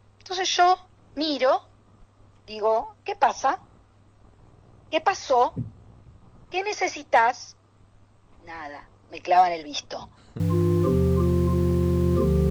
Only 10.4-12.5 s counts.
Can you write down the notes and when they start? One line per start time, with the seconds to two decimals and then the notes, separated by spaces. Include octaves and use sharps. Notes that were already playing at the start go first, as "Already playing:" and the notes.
Already playing: G2 E3
10.51 F4
10.84 E2 C3 F3 G4
11.18 F4
11.51 F4
12.17 D2 D3 F3 G4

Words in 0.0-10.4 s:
Entonces yo miro, digo, ¿qué pasa? ¿Qué pasó? ¿Qué necesitas? Nada, me clavan el visto.